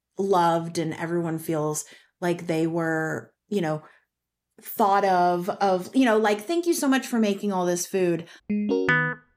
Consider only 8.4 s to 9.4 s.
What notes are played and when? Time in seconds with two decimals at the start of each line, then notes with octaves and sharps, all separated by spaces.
8.50 G#3
8.69 C#4 F#4 A#4
8.88 D#3 B3